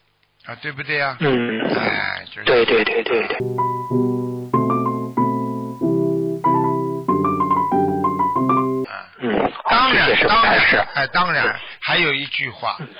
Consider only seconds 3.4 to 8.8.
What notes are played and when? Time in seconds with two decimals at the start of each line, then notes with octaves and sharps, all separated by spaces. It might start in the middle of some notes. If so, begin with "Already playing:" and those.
Already playing: B2 G3 B3
3.58 B5
3.90 B2 G3 B3
4.53 B2 A3 C4 C6
4.70 D6
4.86 C6
5.17 B2 A3 C4 B5
5.81 C3 E3 G3
6.44 C3 E3 G3 B5
6.54 A5
6.64 B5
7.08 F#2 D3 G3 C6
7.24 D6
7.40 C6
7.51 C6
7.56 B5
7.72 F#2 D3 G3 G5
7.88 G5
8.04 C6
8.19 B5
8.35 C3 G3 C4 C6
8.49 D6
8.57 C6